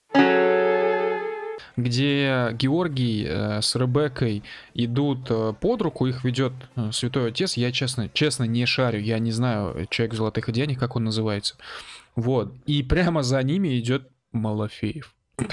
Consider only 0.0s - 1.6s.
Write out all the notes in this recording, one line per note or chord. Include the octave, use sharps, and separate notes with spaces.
F#3 C#4 G#4 A4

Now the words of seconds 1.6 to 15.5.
где Георгий э, с Ребеккой идут э, под руку, их ведет э, Святой Отец. Я честно, честно не шарю, я не знаю человек в золотых одеяниях, как он называется. Вот. И прямо за ними идет Малафеев.